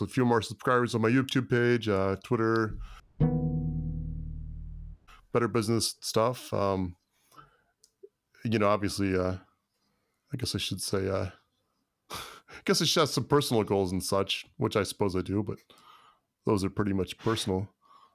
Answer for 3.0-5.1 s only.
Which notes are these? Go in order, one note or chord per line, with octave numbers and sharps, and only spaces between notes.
D#1 D#3 E3 B3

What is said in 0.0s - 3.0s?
A few more subscribers on my YouTube page, uh, Twitter,